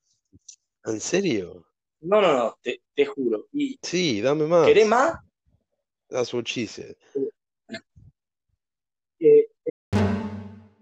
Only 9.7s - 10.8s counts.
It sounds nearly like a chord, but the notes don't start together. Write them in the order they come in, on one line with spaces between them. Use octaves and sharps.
G2 G#3 A3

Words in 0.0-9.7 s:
¿En serio? No, no, no, te, juro. Y sí, dame más. ¿Querés más? That's what eh,